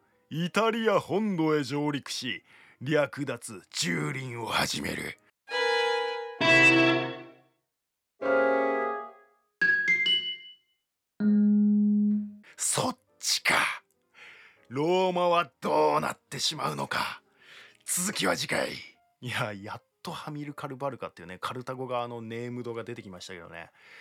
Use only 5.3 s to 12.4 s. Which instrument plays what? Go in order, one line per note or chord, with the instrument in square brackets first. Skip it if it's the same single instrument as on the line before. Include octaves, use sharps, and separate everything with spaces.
[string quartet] A#4 B4 G#5
[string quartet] C3 D#3 F#4 [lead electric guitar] E4
[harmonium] A#3 G4 E5 [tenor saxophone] C#4 [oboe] G#4 [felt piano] C5 F6
[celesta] G#6
C7
F#7
[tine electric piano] G#3